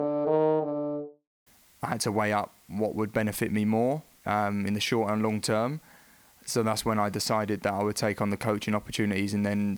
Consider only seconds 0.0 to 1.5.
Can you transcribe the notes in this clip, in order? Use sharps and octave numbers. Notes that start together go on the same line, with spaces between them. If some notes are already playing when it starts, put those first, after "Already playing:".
Already playing: D3
D#3
D3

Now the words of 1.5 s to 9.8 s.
I had to weigh up what would benefit me more um, in the short and long term. So that's when I decided that I would take on the coaching opportunities and then